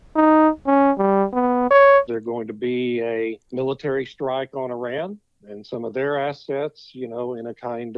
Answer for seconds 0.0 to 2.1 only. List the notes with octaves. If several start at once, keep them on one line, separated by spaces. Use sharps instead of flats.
D#4
C#4
G3
B3
C#5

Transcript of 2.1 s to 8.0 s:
there going to be a military strike on Iran? And some of their assets, you know, in a kind